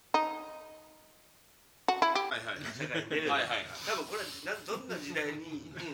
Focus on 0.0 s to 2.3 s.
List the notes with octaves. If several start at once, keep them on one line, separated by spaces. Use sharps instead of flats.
D#4
F#4
E4
G4